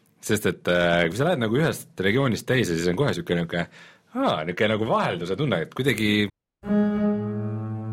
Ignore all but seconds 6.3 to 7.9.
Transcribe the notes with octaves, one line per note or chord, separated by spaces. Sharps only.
G#3
A2